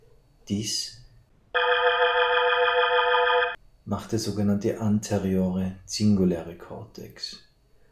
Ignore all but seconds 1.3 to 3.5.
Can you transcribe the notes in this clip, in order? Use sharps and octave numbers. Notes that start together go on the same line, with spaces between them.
B4 F5 A5 D#6 G6 G#6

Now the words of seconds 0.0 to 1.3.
Dies